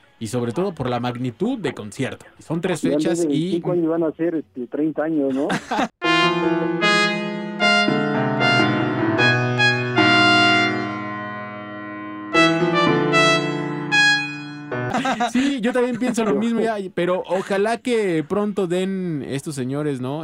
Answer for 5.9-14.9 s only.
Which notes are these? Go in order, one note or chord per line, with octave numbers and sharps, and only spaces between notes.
E3 F4
F3
E3
E3
G#3 G#4
G#3 F5
D3
C3
B2 F5
G#2
G#2
A2
B2 G#5
G#5
G#2 F5
E3 E5
F3
D5
D3
E5
G#5
B2